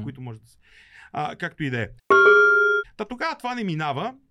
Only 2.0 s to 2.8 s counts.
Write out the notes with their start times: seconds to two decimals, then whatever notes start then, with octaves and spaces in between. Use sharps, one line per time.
2.10 G4 F6
2.26 G#4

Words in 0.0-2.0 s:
които може да се. А, както и да е.